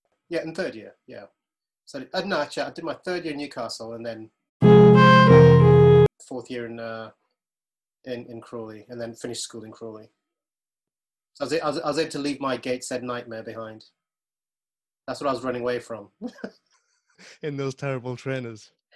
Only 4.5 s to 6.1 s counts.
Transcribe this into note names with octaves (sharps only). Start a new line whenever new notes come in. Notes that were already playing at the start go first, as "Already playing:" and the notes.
C3 F3 G#3 G#4
C5
F2 C3 E3 A#4
G#4